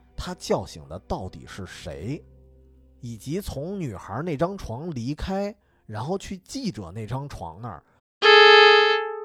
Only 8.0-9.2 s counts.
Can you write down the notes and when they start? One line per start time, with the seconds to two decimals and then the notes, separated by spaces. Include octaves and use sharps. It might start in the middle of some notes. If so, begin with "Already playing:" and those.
8.22 G#4 A4